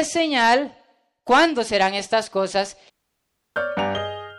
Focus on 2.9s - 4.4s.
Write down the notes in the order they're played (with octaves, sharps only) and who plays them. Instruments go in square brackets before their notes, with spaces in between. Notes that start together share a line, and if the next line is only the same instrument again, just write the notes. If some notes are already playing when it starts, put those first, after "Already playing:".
[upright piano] C#5 D5 F6 G6
G2 D5 F#5 G#5 A#5 F7
G#4 D#5 G7